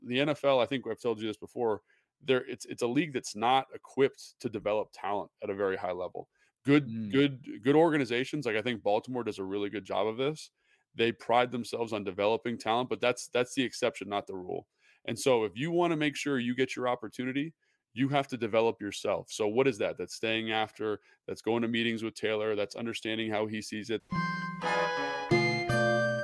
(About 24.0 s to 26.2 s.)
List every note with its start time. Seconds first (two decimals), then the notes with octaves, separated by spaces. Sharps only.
24.12 E3 F#3 C6 G6
24.62 E2 F4 B4 D#5 G#5
24.97 C#3
25.31 B2 D3 E3 A3 F4 C7
25.69 B2 A3 D5 G6